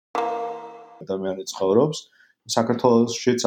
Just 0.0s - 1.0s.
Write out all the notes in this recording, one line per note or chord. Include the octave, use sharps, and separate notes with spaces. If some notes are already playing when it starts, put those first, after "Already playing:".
E3 A#3